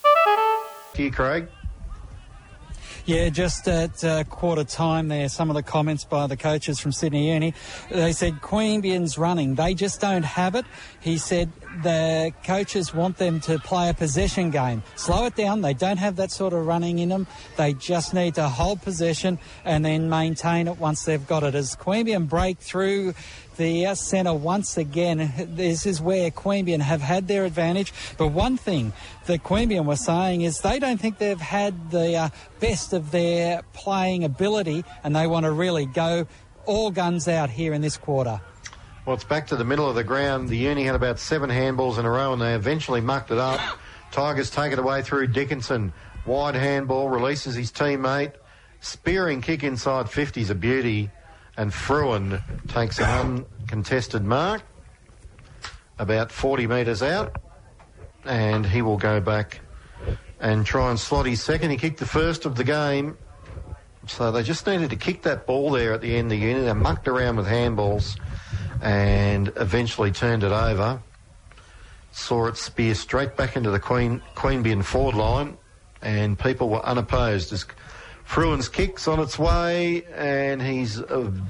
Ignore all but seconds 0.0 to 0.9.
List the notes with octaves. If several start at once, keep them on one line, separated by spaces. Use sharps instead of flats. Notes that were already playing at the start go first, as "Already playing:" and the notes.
D5
E5
G#4
A4